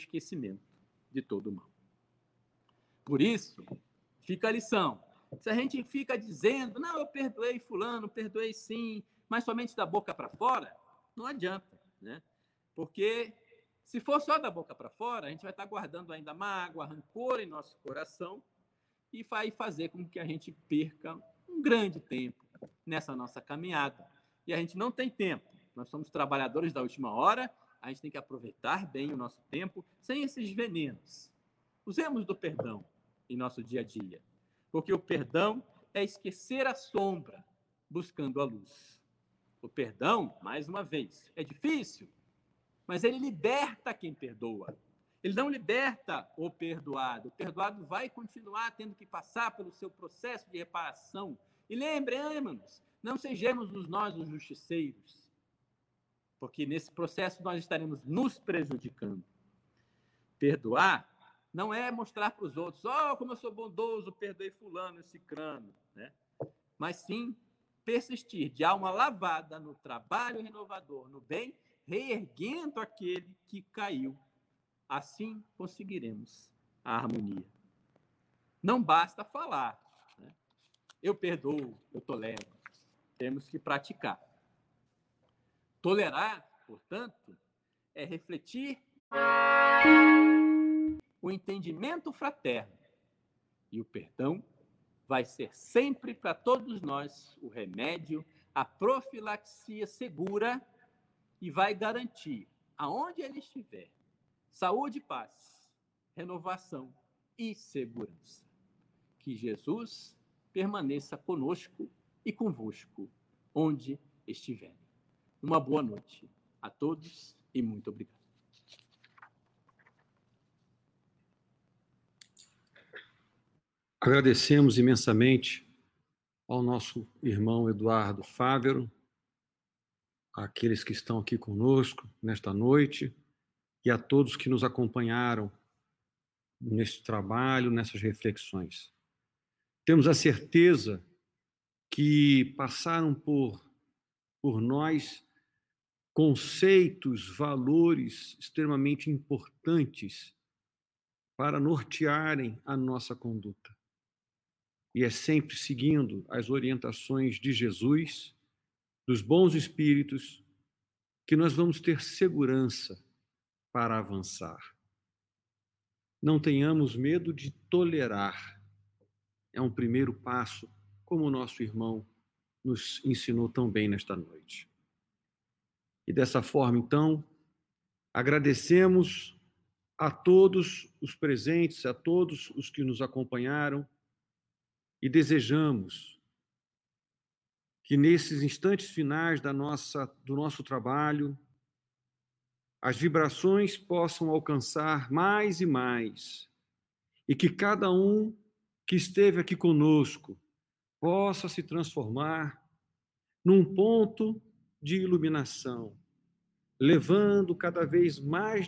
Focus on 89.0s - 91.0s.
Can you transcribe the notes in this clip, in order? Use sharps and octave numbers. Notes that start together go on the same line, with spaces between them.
C#3 A#3 C#4
D#4 C#7